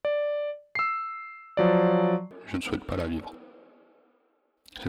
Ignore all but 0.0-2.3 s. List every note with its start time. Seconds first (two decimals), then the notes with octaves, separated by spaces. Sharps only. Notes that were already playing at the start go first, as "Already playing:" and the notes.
0.05 D5
0.75 E6 C7
1.57 F3 F#3 D5